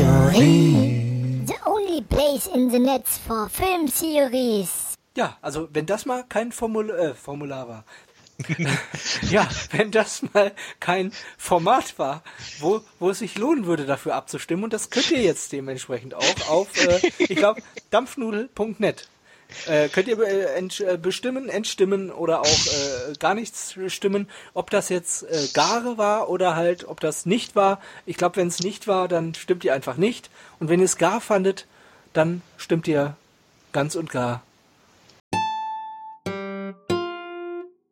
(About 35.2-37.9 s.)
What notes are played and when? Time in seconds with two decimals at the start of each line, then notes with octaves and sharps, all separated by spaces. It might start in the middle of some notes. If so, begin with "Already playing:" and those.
35.33 A5
36.26 G3
36.90 F4